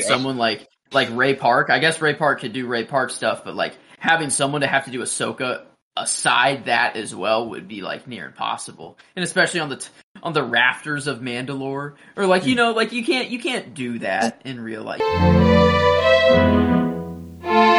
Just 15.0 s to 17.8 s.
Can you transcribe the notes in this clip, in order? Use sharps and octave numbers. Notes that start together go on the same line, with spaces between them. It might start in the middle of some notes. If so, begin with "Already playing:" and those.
Already playing: A4 C5
F2 D3 F3 A3
B4 D5
C5 E5
F2 E3 G#3 B3
A3 F4 A4